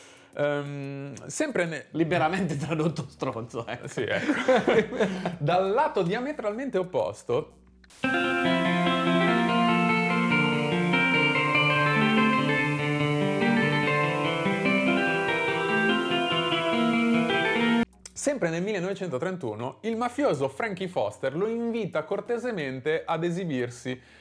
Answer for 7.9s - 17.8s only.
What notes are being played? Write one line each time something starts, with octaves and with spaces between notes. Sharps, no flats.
C4
F4
C4
F3 E4
F3 F4
C4 E4
F3 E4
G4
A#3 F4
A#3 F4
F3 A4
F3 A4
A#3 C5
D3 A#4
D3
F3
C4 A#4
D3 A#4
D3 C5
D3 D5
C5
D3
A4
A3
G4
C4 C5
C5
D3
A4
D3
D3
D3
G3
A#3 G4
A4
D3
A4
D3 C5
E3
E3
G3
C4 D5
E3 F4
G4
E3
E3 A#4
E3 G4
A3 G4
C4 F4
E3 F4
E3 F4
E3 E4
A#3
A#3
E3
E3 G4
A4
A#3
A#4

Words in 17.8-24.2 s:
sempre nel 1931, il mafioso Frankie Foster lo invita cortesemente ad esibirsi